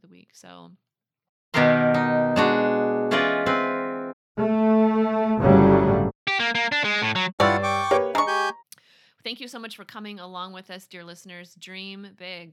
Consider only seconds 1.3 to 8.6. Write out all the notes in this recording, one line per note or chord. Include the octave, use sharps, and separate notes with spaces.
B2 D#3 B3 G4 A#4 C6
D#4
G#3 D4 F#4
E3 C#4 F4 B4 D5 D#5
C4 B4
A3
G1 A2 C#3 F#3 G3
G4
A#3
A#3
D4
G#3
A2
F#3
G2 E4 F4 G4 C#5 D5 F#5 E6
G5 C#6 D6
A#3 G4 B4 C#5
G#3 D4 A#5 C#6
G4 G#5 G6